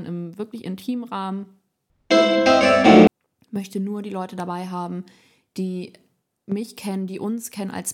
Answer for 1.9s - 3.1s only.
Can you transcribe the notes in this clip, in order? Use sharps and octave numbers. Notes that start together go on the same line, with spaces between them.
E4 C5 C6
C4 C5 D#5 E5
C#5 D5 E5
A2 D#3 F3 F#3 D4